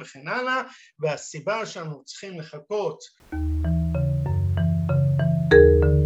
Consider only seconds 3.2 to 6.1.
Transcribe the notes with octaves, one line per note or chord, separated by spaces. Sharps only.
D#2
E3
C#3
F#2
E3
C#3
E3
D#2 G#4 A#4
D3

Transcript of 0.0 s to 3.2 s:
וכן הלאה, והסיבה שאנחנו צריכים לחכות